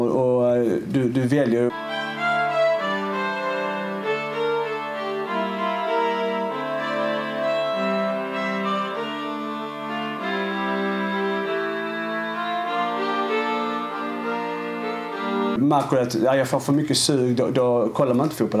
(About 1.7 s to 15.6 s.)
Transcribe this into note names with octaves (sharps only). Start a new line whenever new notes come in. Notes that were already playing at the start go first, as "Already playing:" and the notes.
Already playing: D3 A3 E4
G5
F5
E5
E3 G3 D4 D5
C5
D3 A3 D4 A4
A#4
A4
G4
G3 A#3 E4 F4
F4
A#4
D3 A3 C4 E4
D5
E5
E3 G3 C4
E5
D5
D3 A3 D4 A#4
F4
G3 C4 E4 F4
G4
G4
E3 A3 E4
F4
F3 A#3 D4 F4
G4
A4
F3 A#3 D4 G4
A#4
A4
G3 A#3 D4 G4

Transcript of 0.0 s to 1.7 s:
Och, och eh, du, du väljer.